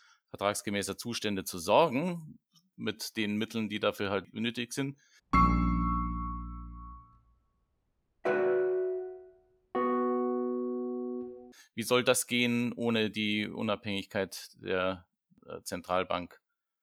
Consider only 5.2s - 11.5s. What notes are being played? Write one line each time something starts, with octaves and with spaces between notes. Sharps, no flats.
A#1 G3 C#4 C#6 E6 C7
F#4 B4 D5 E5
B3 F#4